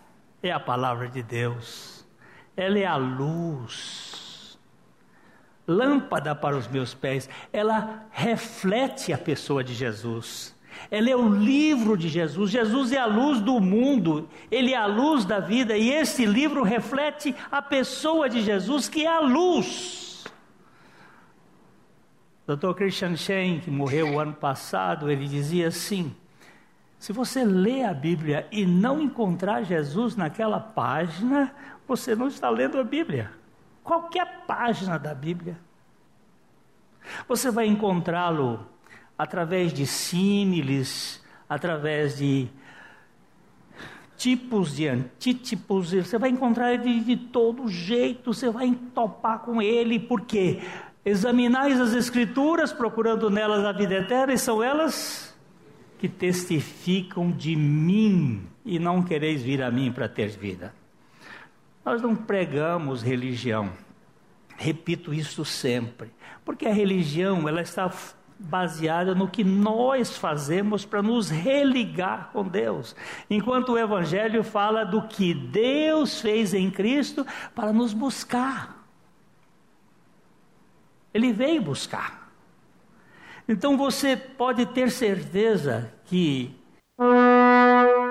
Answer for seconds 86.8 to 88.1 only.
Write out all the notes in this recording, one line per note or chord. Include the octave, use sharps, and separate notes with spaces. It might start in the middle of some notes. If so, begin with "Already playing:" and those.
B3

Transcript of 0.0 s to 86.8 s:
é a palavra de Deus, ela é a luz lâmpada para os meus pés, ela reflete a pessoa de Jesus. É o livro de Jesus. Jesus é a luz do mundo, ele é a luz da vida, e esse livro reflete a pessoa de Jesus, que é a luz. Dr. Christian Shen, que morreu o ano passado, ele dizia assim: se você lê a Bíblia e não encontrar Jesus naquela página, você não está lendo a Bíblia qualquer página da Bíblia. Você vai encontrá-lo através de símiles, através de tipos de antítipos, você vai encontrar ele de, todo jeito, você vai entopar com ele, porque examinais as Escrituras, procurando nelas a vida eterna, e são elas que testificam de mim, e não quereis vir a mim para ter vida. Nós não pregamos religião. Repito isso sempre, porque a religião ela está baseada no que nós fazemos para nos religar com Deus, enquanto o Evangelho fala do que Deus fez em Cristo para nos buscar. Ele veio buscar. Então você pode ter certeza que